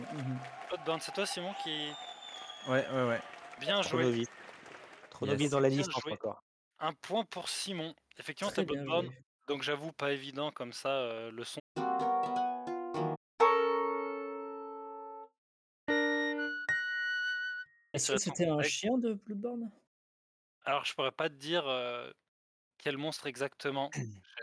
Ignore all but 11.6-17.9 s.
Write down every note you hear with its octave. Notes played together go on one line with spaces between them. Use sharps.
G3 A#3 C4 F#4
B3 A#4 C#5
B3 E5
F#5 G#5
F4
D#3 E3 F#3 A#3
C#4 A4 A#4
D4 A#4 A#6
F#6
F#6 A#6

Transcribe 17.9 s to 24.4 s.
Est-ce que c'était un chien de Bloodborne? Alors, je pourrais pas te dire euh, quel monstre exactement.